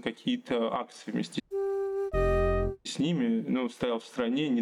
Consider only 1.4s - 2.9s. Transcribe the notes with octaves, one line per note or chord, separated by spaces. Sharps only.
G4
F1 G4 D#5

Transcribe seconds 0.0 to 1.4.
какие-то акции вместе